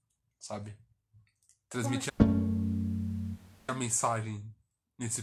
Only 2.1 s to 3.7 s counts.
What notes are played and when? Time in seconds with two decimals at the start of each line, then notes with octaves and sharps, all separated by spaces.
2.20 F#2 A3 C#4